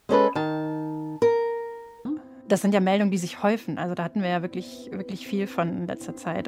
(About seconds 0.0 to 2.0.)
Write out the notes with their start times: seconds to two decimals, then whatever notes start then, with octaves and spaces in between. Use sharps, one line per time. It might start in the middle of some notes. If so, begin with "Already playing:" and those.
0.09 G#3 C#4 A4 B4
0.35 D#3 A5
1.22 A#4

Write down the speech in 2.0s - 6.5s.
Ne? Das sind ja Meldungen, die sich häufen. Also da hatten wir ja wirklich, wirklich viel von in letzter Zeit.